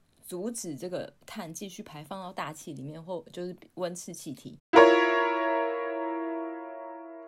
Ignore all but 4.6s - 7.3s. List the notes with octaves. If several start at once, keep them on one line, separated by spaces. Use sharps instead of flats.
E4 F4 A#4 C#5